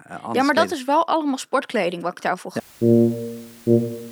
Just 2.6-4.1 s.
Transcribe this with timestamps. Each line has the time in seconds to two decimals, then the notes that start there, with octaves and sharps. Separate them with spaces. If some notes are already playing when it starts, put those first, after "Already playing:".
2.81 A#2
3.66 A#2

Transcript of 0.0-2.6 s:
eh, Ja, maar dat is wel allemaal sportkleding wat ik daarvoor Ja.